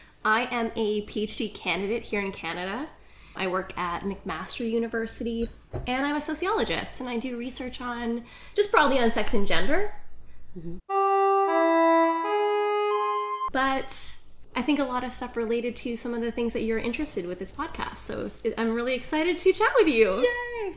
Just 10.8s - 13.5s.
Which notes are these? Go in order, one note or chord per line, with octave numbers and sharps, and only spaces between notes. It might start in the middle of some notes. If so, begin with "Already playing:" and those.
G4
E4
G#4
C6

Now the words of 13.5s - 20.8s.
But I think a lot of stuff related to some of the things that you're interested with this podcast. So I'm really excited to chat with you. Yay!